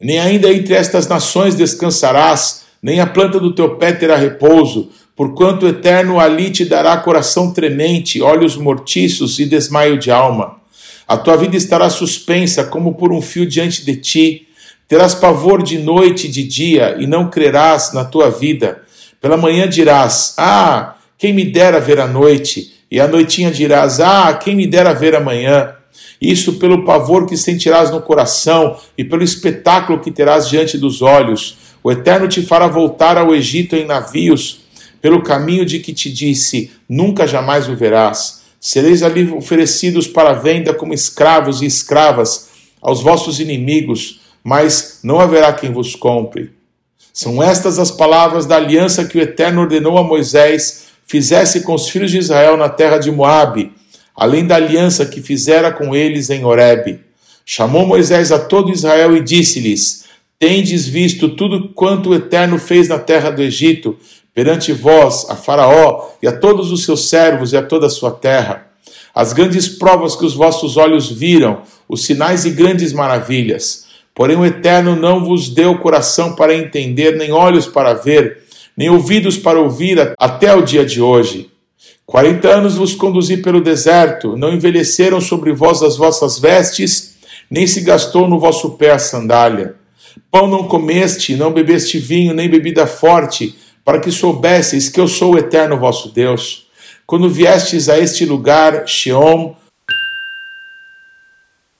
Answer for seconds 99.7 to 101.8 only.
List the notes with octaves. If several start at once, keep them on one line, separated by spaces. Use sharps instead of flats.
G6 F7